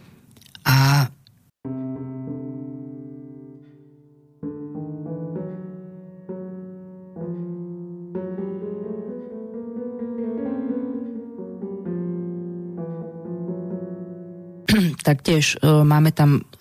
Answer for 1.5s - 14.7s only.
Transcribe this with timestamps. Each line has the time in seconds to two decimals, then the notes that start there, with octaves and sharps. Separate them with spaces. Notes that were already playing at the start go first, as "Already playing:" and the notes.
1.65 C3
1.96 C3
2.27 D3
4.43 D3
4.75 D#3
5.06 E3
5.35 F#3
6.29 F#3
7.16 E3
7.21 F3
8.15 F#3
8.38 G3
8.61 G#3
8.84 A3
9.08 B3
9.30 A3
9.54 A#3
9.76 B3
9.99 A#3
10.18 A#3
10.23 A3
10.37 C#4
10.45 C4
10.69 B3
10.93 A#3
11.15 A#3
11.38 F#3
11.62 G3
11.85 F3
12.78 E3
13.01 E3
13.25 F3
13.48 F#3
13.70 F#3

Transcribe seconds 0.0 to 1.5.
a